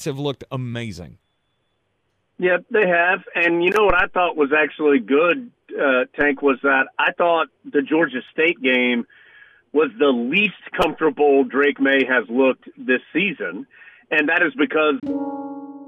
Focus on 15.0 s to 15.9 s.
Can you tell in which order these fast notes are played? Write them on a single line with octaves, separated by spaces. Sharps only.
D4 C#4 A#4